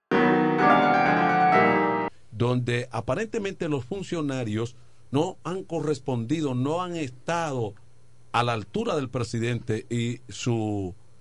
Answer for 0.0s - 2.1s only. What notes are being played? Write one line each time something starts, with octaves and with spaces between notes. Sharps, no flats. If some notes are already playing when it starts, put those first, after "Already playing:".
D#3 F#3 B3
C3 E3 G#3 B3 D4 F#5
F5
F#5
G5
D3 F3 G#3 F#5
G5
F#5
F#5
A#2 G3 A#3 D#4 E5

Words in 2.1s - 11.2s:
donde aparentemente los funcionarios no han correspondido, no han estado a la altura del presidente y su